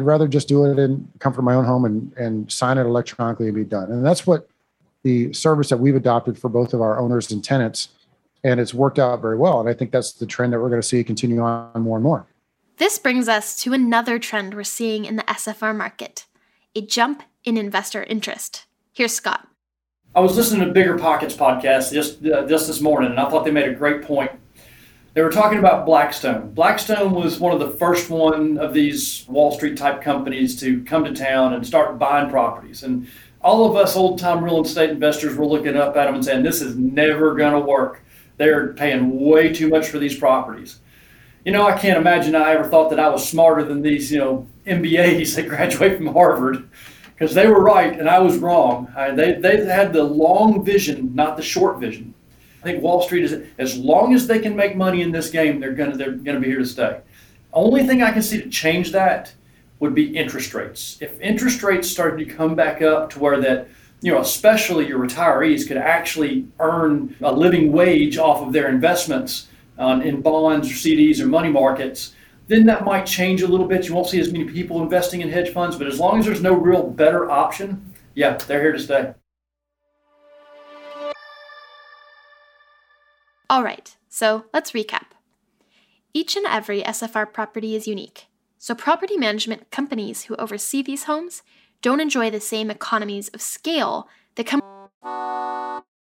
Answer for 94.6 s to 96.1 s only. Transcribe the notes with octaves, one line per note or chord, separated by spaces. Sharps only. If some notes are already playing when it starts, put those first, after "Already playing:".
Already playing: G3
B3 D4 F#4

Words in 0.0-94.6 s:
rather just do it in comfort of my own home and, and sign it electronically and be done. And that's what the service that we've adopted for both of our owners and tenants and it's worked out very well. And i think that's the trend that we're going to see continue on more and more. This brings us to another trend we're seeing in the sfr market a jump in investor interest. Here's scott. I was listening to BiggerPockets podcast just uh, just this morning and i thought they made a great point they were talking about blackstone blackstone was one of the first one of these wall street type companies to come to town and start buying properties and all of us old time real estate investors were looking up at them and saying, this is never going to work. They're paying way too much for these properties. You know, I can't imagine I ever thought that I was smarter than these, you know, MBAs that graduate from Harvard because they were right and I was wrong. I, they, they had the long vision, not the short vision. I think Wall Street is, as long as they can make money in this game, they're to they're to be here to stay. Only thing I can see to change that would be interest rates. If interest rates started to come back up to where that, you know, especially your retirees could actually earn a living wage off of their investments uh, in bonds or CDs or money markets, then that might change a little bit. You won't see as many people investing in hedge funds, but as long as there's no real better option, yeah, they're here to stay. All right, so let's recap. Each and every SFR property is unique. So, property management companies who oversee these homes don't enjoy the same economies of scale that come